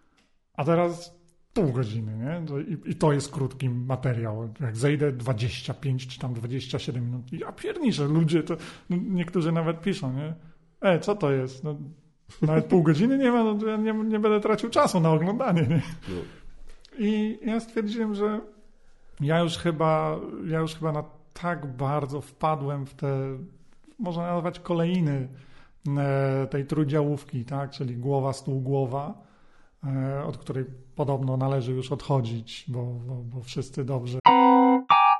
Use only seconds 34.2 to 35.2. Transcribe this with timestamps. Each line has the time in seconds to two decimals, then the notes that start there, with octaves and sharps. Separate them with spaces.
34.26 C4 B4 F#5 A#5 B5
34.90 G5 G#5 A#5 D6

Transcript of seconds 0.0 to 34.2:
A teraz pół godziny, nie? I, I to jest krótki materiał. Jak zejdę 25 czy tam 27 minut. Ja pierniczę, ludzie to, niektórzy nawet piszą, nie? E, co to jest? No, nawet pół godziny nie ma, no, to ja nie, nie będę tracił czasu na oglądanie, nie? No, I ja stwierdziłem, że ja już chyba, ja już chyba na tak bardzo wpadłem w te, można nazwać kolejny e, tej trójdziałówki, tak? Czyli głowa, stół, głowa, e, od której podobno należy już odchodzić, bo, bo, bo wszyscy dobrze.